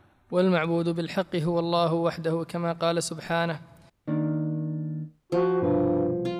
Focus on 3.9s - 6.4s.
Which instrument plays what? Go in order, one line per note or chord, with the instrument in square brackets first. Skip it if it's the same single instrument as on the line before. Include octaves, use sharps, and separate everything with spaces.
[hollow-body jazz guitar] D#3 A#3 D4
[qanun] F3 [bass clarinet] F#4
[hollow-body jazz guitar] C2 B2 B4 [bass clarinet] G2
[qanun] F4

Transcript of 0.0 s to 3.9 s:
والمعبود بالحق هو الله وحده كما قال سبحانه